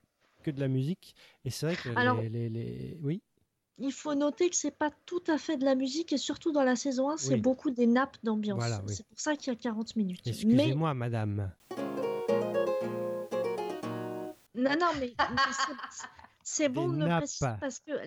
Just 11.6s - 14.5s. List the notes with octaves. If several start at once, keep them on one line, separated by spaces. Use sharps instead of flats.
F#4
C3 D#3 G#3 C#4 F4
C5
F#4 A#4
A#2 F3 G#3 A#4 C#5
C5 D#5
A#4 C#5
G#4 C5
A#2 F3 G#3
A#2 F#3 G#4 C5
F#4 A#4
F4 G#4
D#4 F#4
A#2 F#3 D#4 F#4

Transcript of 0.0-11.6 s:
a que de la musique. Et c'est vrai que Alors- les, les- les- oui. Il faut noter que c'est pas tout à fait de la musique et surtout dans la saison 1, c'est Oui. beaucoup des nappes d'ambiance. Voilà, oui. C'est pour ça qu'il y a 40 minutes. Mais Excusez-moi, madame.